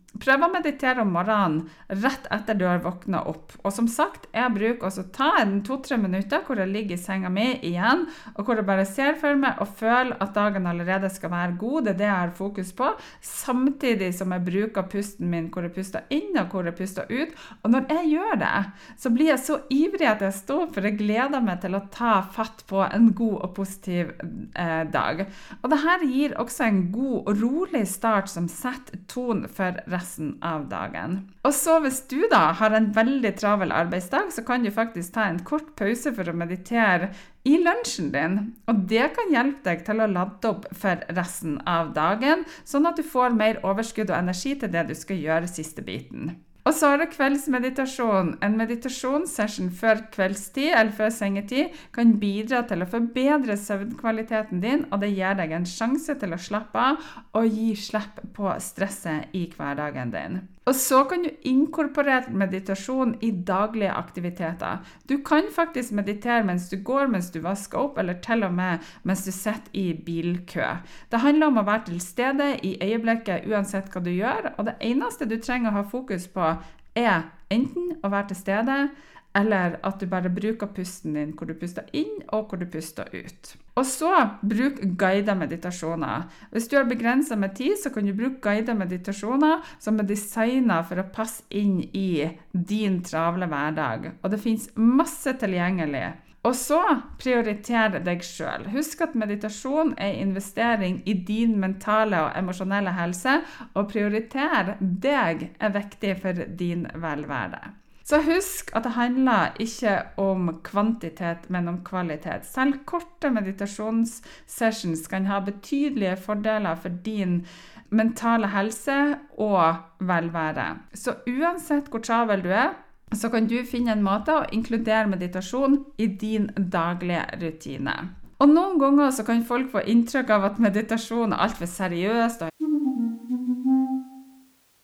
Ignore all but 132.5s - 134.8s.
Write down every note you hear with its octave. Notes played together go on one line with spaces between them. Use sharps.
D#4
D4
C4
A#3
B3
B3
C4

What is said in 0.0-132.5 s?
Prøv å meditere om morgenen rett etter du har våkna opp. Og som sagt, jeg bruker også ta en to-tre minutter hvor jeg ligger i senga mi igjen, og hvor jeg bare ser for meg og føler at dagen allerede skal være god. Det er det jeg har fokus på. Samtidig som jeg bruker pusten min hvor jeg puster inn og hvor jeg puster ut. Og når jeg gjør det, så blir jeg så ivrig at jeg står for jeg gleder meg til å ta fatt på en god og positiv eh, dag. Og det her gir også en god og rolig start som setter ton for resten resten av dagen. Og så hvis du da har en veldig travel arbeidsdag, så kan du faktisk ta en kort pause for å meditere i lunsjen din. Og det kan hjelpe deg til å lade opp for resten av dagen, sånn at du får mer overskudd og energi til det du skal gjøre siste biten. Og så er det kveldsmeditasjon. En meditasjonssession før kveldstid eller før sengetid kan bidra til å forbedre søvnkvaliteten din, og det gir deg en sjanse til å slappe av og gi slipp på stresset i hverdagen din. Og så kan du inkorporere meditasjon i daglige aktiviteter. Du kan faktisk meditere mens du går, mens du vasker opp, eller til og med mens du sitter i bilkø. Det handler om å være til stede i øyeblikket uansett hva du gjør, og det eneste du trenger å ha fokus på, er enten å være til stede eller at du bare bruker pusten din, hvor du puster inn og hvor du puster ut. Og så bruk guidede meditasjoner. Hvis du har begrensa med tid, så kan du bruke guidede meditasjoner som er designa for å passe inn i din travle hverdag. Og det fins masse tilgjengelig. Og så prioriter deg sjøl. Husk at meditasjon er investering i din mentale og emosjonelle helse, og prioriter deg er viktig for din velvære. Så husk at det handler ikke om kvantitet, men om kvalitet. Selv korte meditasjonssessions kan ha betydelige fordeler for din mentale helse og velvære. Så uansett hvor travel du er, så kan du finne en måte å inkludere meditasjon i din daglige rutine. Og Noen ganger så kan folk få inntrykk av at meditasjon er altfor seriøst og